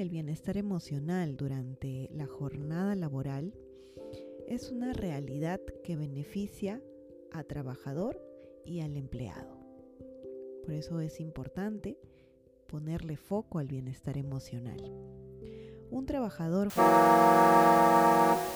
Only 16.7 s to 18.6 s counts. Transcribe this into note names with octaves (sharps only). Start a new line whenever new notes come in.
E3 F#3 A#3